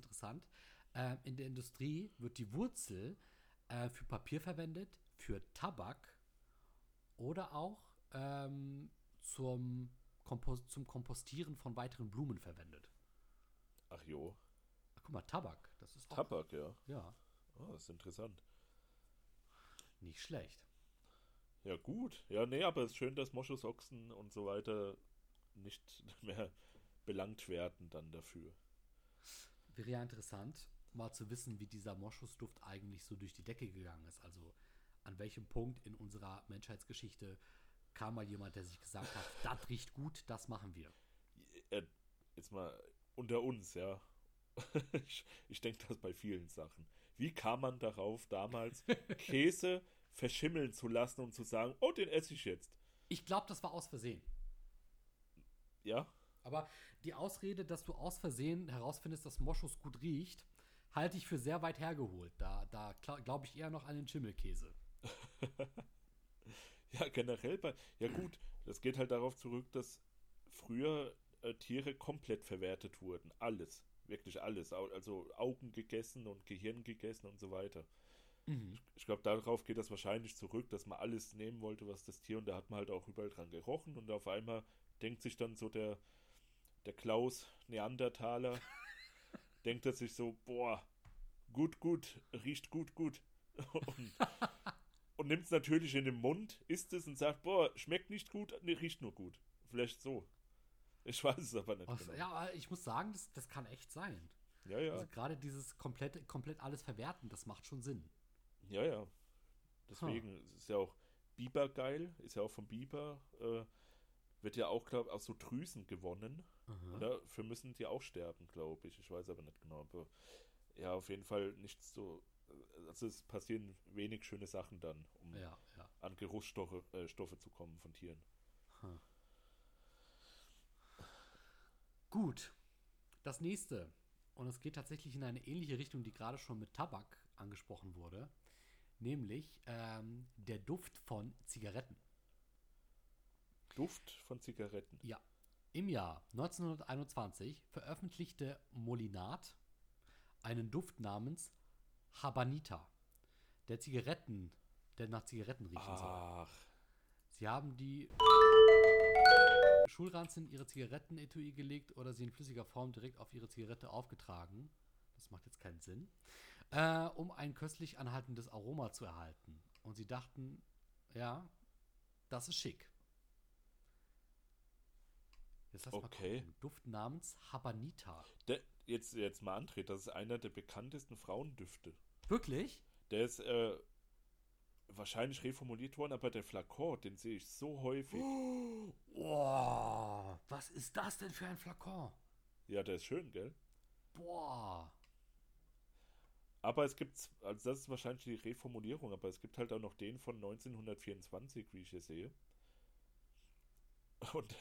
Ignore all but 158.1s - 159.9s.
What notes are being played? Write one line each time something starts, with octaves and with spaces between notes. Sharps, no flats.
A4 B5
D6
E6
A4
A6
A4
E5
E5
E5
F#5
F#6
B4
F#6
B4
D5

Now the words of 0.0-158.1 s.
interessant: ähm, In der Industrie wird die Wurzel äh, für Papier verwendet, für Tabak oder auch ähm, zum, Kompos zum Kompostieren von weiteren Blumen verwendet. Ach jo. Ach, guck mal, Tabak, das ist auch. Tabak, ja. Ja, Oh, das ist interessant. Nicht schlecht. Ja, gut. Ja, nee, aber es ist schön, dass Moschusochsen und so weiter nicht mehr belangt werden dann dafür. Wäre ja interessant, mal zu wissen, wie dieser Moschusduft eigentlich so durch die Decke gegangen ist. Also an welchem Punkt in unserer Menschheitsgeschichte kam mal jemand, der sich gesagt hat, das riecht gut, das machen wir. Äh, Jetzt mal unter uns, ja. Ich, ich denke das bei vielen Sachen. Wie kam man darauf, damals Käse verschimmeln zu lassen und zu sagen, oh, den esse ich jetzt? Ich glaube, das war aus Versehen. Ja? Aber die Ausrede, dass du aus Versehen herausfindest, dass Moschus gut riecht, halte ich für sehr weit hergeholt. Da, da glaube ich eher noch an den Schimmelkäse. Ja, generell bei. Ja, gut, das geht halt darauf zurück, dass früher äh, Tiere komplett verwertet wurden. Alles. Wirklich alles. Also Augen gegessen und Gehirn gegessen und so weiter. Ich, ich glaube, darauf geht das wahrscheinlich zurück, dass man alles nehmen wollte, was das Tier, und da hat man halt auch überall dran gerochen und auf einmal denkt sich dann so der, der Klaus Neandertaler, denkt er sich so, boah, gut, gut, riecht gut, gut. Und, und nimmt es natürlich in den Mund, isst es und sagt, boah, schmeckt nicht gut, nee, riecht nur gut. Vielleicht so. Ich weiß es aber nicht Was, genau. Ja, aber ich muss sagen, das, das kann echt sein. Ja, ja, Also gerade dieses komplett, komplett alles verwerten, das macht schon Sinn. ja, ja. Deswegen es ist ja auch Biber geil, ist ja auch vom Biber, äh, wird ja auch, glaube ich, aus so Drüsen gewonnen. Oder? Für müssen die auch sterben, glaube ich. Ich weiß aber nicht genau. Aber ja, auf jeden Fall nicht so. Also es passieren wenig schöne Sachen dann, um Ja, ja. an Geruchsstoffe äh, Stoffe zu kommen von Tieren. Gut. Das nächste. Und es geht tatsächlich in eine ähnliche Richtung, die gerade schon mit Tabak angesprochen wurde. Nämlich ähm, der Duft von Zigaretten. Duft von Zigaretten. Ja. Im Jahr 1921 veröffentlichte Molinat einen Duft namens Habanita, der Zigaretten, der nach Zigaretten riechen soll. Sie haben die